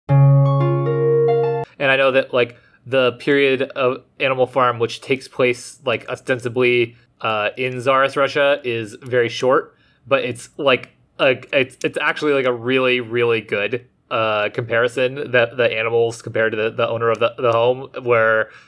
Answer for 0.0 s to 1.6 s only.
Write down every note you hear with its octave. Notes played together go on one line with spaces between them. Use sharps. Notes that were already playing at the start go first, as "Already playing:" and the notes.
C#3
C#6
F4
A#4
F5
A5